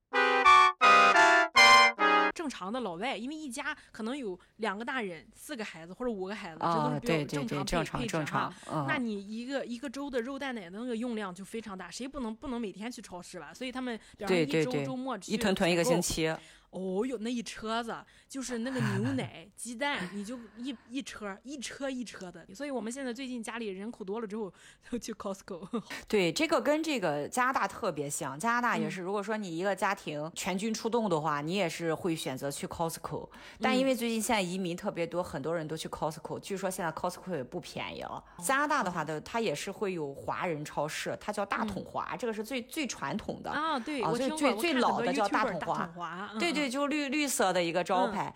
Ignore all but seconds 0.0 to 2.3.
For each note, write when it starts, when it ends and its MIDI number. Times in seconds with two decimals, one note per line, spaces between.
0.13 0.39 60
0.13 0.39 67
0.13 0.39 68
0.13 0.39 71
0.43 0.66 66
0.43 0.66 81
0.43 0.66 85
0.43 0.66 86
0.81 1.09 55
0.81 1.09 56
0.81 1.09 60
0.81 1.09 71
0.81 1.09 77
0.81 1.09 87
1.13 1.41 64
1.13 1.41 66
1.13 1.41 67
1.13 1.41 77
1.13 1.41 81
1.56 1.87 58
1.56 1.87 71
1.56 1.87 74
1.56 1.87 79
1.56 1.87 84
1.98 2.28 55
1.98 2.28 61
1.98 2.28 63
1.98 2.28 68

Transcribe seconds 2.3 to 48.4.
正常的老外，因为一家可能有两个大人、四个孩子或者五个孩子，这都啊是比较正常正常正常那你一个一个周的肉蛋奶的那个用量就非常大，谁不能不能每天去超市吧？所以他们比方一周对对对周末，去一囤囤一个星期。哦哟，那一车子就是那个牛奶、 鸡蛋，你就一一车一车一车的。所以我们现在最近家里人口多了之后，都去 Costco。对这个跟这个加拿大特别像，加拿大也是，如果说你一个家庭全军出动的话，你也是会选择去 Costco。但因为最近现在移民特别多，很多人都去 Costco，据说现在 Costco 也不便宜了。加拿大的话的，它也是会有华人超市，它叫大统华，这个是最最传统的啊，对，最最最老的叫大统华，对对，就绿绿色的一个招牌。